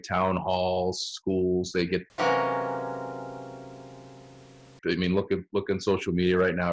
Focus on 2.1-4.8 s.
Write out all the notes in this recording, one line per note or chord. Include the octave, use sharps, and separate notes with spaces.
C3 E3 F#3 G#3 A#3 C#4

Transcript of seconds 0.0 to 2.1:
Town halls, schools, they get.